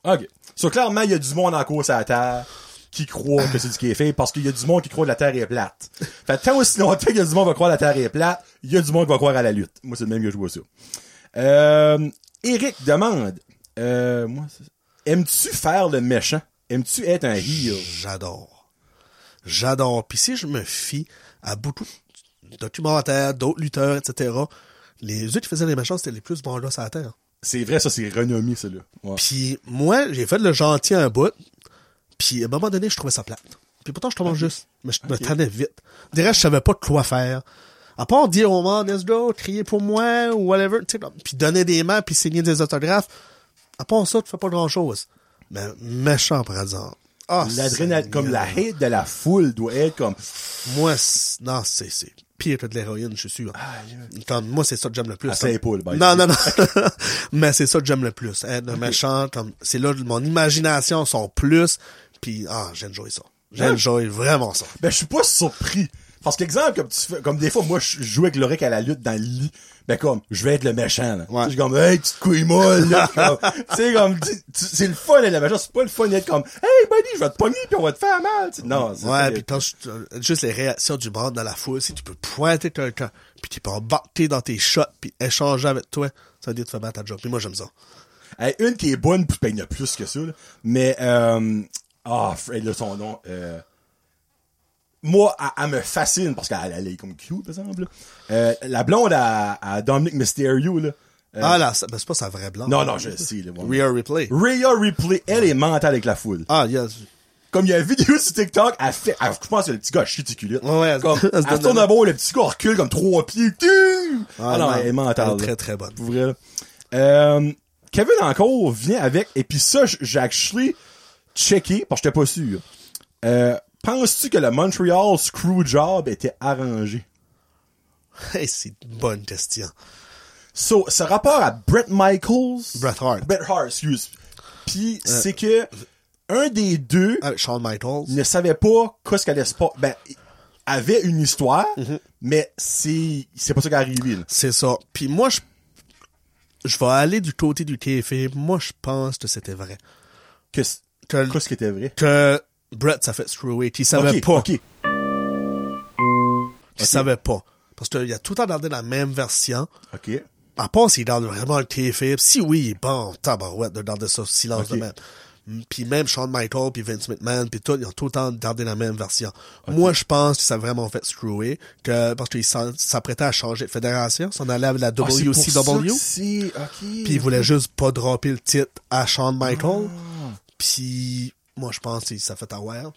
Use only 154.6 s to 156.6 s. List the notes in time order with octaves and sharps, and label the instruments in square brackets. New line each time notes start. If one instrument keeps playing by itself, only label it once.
[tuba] C#2 [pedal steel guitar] D5
[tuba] B2 [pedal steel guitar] C6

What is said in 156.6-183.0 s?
Il savait pas. Parce qu'il a tout le temps gardé la même version. OK À part s'il garde vraiment le TFA. Si oui, bon, tabarouette de garder ça silence de même. Mm, Puis même Shawn Michaels, puis Vince McMahon, puis tout, ils ont tout le temps gardé la même version. Moi, je pense que ça a vraiment fait screwer, que, parce qu'il s'apprêtait à changer de fédération, s'en allait avec la Ah, ça WCW. OK Puis il voulait juste pas dropper le titre à Shawn Michaels. Puis moi je pense que ça fait avoir.